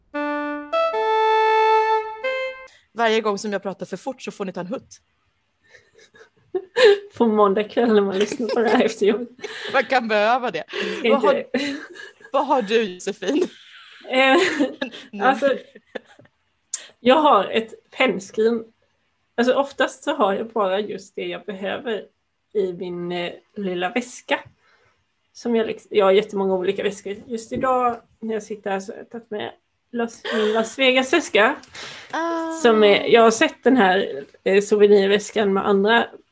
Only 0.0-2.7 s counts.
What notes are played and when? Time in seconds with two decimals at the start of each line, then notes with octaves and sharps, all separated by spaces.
0.14 D4
0.73 E5
0.93 A4
2.24 C5